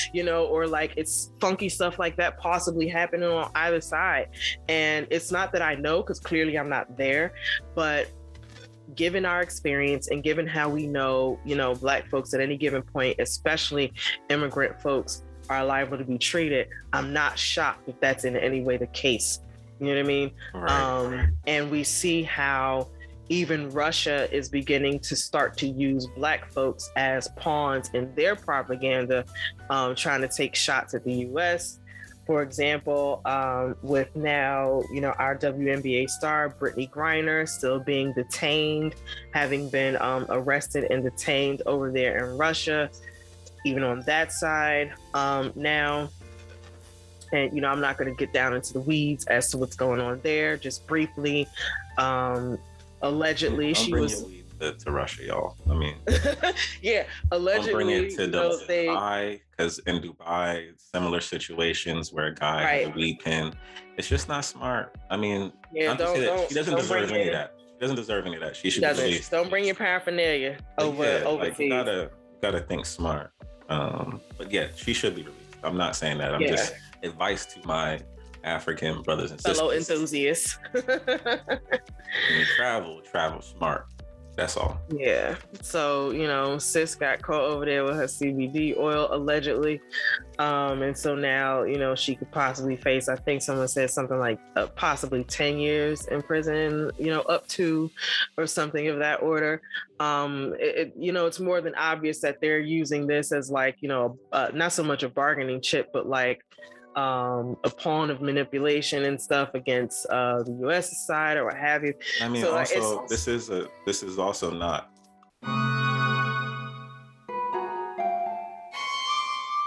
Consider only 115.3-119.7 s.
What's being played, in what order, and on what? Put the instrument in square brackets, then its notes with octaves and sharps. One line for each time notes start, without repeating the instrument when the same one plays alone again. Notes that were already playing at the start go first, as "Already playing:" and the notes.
[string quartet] C3 A3 C#6 D#6 F#6
[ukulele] B4
F#4 G#4 A#5
F5 G5
A5
[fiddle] C6 C#6
[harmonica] D6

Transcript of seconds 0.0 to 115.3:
you know or like it's funky stuff like that possibly happening on either side. And it's not that i know because clearly i'm not there but given our experience and given how we know, you know, Black folks at any given point, especially immigrant folks, are liable to be treated, I'm not shocked if that's in any way the case. You know what I mean? Right. Um, and we see how even Russia is beginning to start to use Black folks as pawns in their propaganda, um, trying to take shots at the US. For example, um, with now, you know, our WNBA star, Brittney Griner, still being detained, having been um, arrested and detained over there in Russia, even on that side. Um, now, and, you know, I'm not going to get down into the weeds as to what's going on there, just briefly. Um, allegedly, she was to, to Russia, y'all. I mean, yeah, allegedly. Don't bring it to Dubai because in Dubai, similar situations where a guy right. has a weed pen. It's just not smart. I mean, yeah, don't, don't, she doesn't deserve any of that. She doesn't deserve any of that. She should doesn't. be Don't bring your paraphernalia over yeah, overseas. Like, you gotta gotta think smart. Um, but yeah, she should be released. I'm not saying that. I'm yeah. just advice to my African brothers and fellow sisters. enthusiasts. when you travel, travel smart. That's all. Yeah. So, you know, sis got caught over there with her CBD oil allegedly. Um, and so now, you know, she could possibly face, I think someone said something like uh, possibly 10 years in prison, you know, up to or something of that order. Um, it, it, you know, it's more than obvious that they're using this as like, you know, uh, not so much a bargaining chip, but like, um, a pawn of manipulation and stuff against uh, the U.S. side or what have you. I mean, so, also this is a this is also not